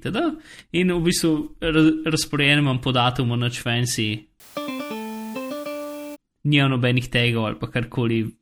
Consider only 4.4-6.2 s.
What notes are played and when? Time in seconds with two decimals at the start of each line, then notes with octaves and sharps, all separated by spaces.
4.57 D4 D5
4.68 C4 C5
4.79 D4 D5
4.90 A3 A4
5.36 C4 C5
5.51 D4 D5
5.66 D4 D5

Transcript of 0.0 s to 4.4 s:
itd. In v bistvu raz, razporejen imam po datumu noč fancy,